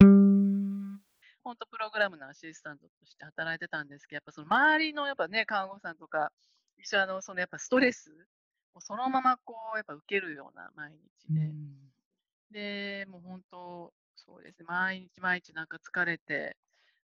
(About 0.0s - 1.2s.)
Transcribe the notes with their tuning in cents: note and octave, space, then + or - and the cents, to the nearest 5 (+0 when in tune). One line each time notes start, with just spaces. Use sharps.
G3 +20